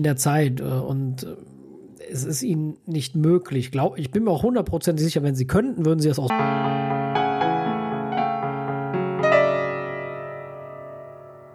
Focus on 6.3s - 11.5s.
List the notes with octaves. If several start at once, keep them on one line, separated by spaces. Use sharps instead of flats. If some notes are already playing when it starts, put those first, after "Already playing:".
Already playing: A3 G5 A5
C#3
C#3
C#3
C#3 F#5 G#5
E3 F#5 G#5
A3
C#3
F#5
A3 F5 G5
C#3
C#3
F#3
C#3 D#5
D5 E5